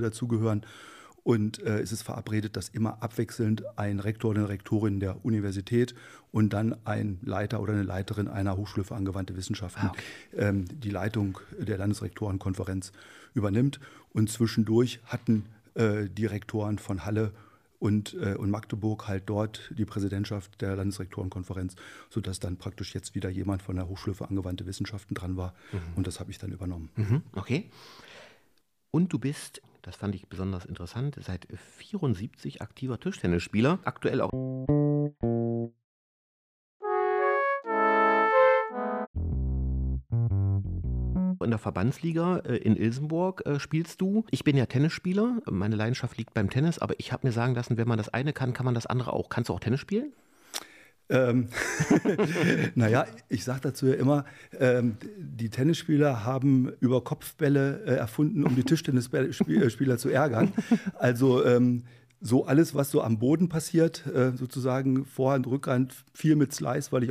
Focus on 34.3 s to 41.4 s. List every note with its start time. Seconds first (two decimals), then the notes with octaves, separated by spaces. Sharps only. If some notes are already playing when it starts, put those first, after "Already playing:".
34.33 C3
34.69 D3
35.23 A#2
36.83 F#4 G#4
37.20 C#5
37.67 G#3 C#4 E4 A4
38.33 C5
38.72 G#3 A3 B3
39.16 E1
39.32 C2
40.12 A#2
40.30 G2
40.65 F1
40.84 B1
41.15 F#3